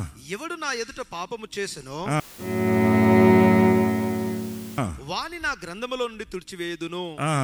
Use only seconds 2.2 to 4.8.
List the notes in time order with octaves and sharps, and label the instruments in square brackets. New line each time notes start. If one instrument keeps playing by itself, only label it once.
[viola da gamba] F#2 A2 F#3